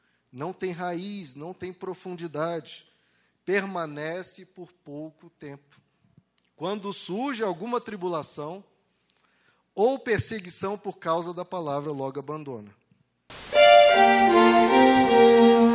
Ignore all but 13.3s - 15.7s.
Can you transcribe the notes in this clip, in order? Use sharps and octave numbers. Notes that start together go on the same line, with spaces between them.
D5 F5
A#3 G4
A#3 F4 A4
C4 G4 A#4
A#3 G4 A#4